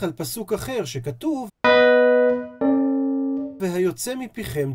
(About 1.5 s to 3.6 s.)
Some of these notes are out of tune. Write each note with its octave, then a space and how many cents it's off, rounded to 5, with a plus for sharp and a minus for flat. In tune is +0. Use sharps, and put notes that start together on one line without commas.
B3 +0 B4 +0 D#5 +0
C#4 -40 A4 +40 D5 +0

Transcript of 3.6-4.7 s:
והיוצא מפיכם